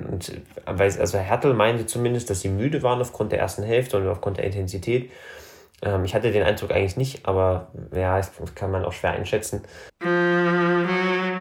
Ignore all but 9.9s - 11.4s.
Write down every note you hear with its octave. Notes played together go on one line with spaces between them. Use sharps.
F3
F#3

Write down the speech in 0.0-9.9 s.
Und, also Hertel meinte zumindest, dass sie müde waren aufgrund der ersten Hälfte und aufgrund der Intensität. Ähm, ich hatte den Eindruck eigentlich nicht, aber ja, das kann man auch schwer einschätzen